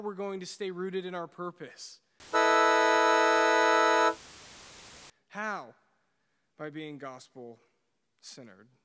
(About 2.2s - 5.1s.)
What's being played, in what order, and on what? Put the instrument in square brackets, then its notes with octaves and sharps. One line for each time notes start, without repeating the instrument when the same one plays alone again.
[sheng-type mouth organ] E4 A4 B4 D#5 E6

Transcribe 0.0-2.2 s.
we're going to stay rooted in our purpose.